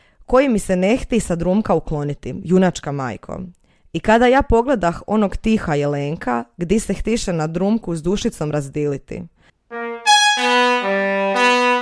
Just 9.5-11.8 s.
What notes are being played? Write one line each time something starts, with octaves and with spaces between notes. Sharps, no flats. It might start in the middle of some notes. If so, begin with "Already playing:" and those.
A#3
G#5
B3
G3
B3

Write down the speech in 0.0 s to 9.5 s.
koji mi se ne hti sa drumka ukloniti, junačka majko. I kada ja pogledah onog tiha jelenka, gdje se htiše na drumku s dušicom razdiliti,